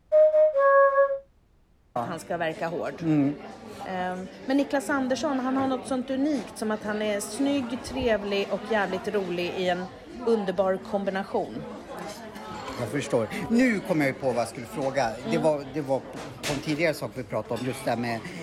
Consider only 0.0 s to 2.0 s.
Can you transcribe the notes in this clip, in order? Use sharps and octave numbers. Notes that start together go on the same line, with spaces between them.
D#5
D#5
C#5